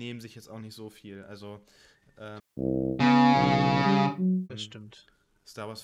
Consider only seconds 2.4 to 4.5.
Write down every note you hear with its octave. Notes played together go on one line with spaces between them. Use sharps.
C2
C#3 B3
B1
G3
F#3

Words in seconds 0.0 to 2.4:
nehmen sich jetzt auch nicht so viel. Also, ähm,